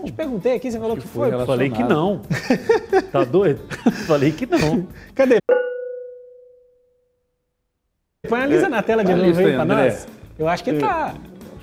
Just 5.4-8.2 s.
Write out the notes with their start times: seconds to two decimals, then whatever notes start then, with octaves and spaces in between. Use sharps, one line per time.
5.49 B4 C5